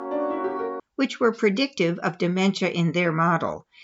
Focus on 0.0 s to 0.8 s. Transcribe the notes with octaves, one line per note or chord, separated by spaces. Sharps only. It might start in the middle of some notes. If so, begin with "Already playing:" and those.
Already playing: A#3 C#4 F#4 C#5
D4
E4
G4
A#4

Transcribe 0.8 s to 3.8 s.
which were predictive of dementia in their model.